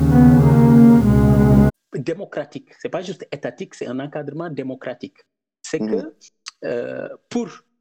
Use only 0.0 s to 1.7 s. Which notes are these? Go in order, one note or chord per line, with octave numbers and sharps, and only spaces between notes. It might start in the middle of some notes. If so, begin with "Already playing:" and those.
Already playing: D#2 C#3
B3
A#3
C#2 B2 G#3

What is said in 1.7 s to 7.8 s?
démocratique. C'est pas juste étatique, c'est un encadrement démocratique. C'est que Mhm. euh, pour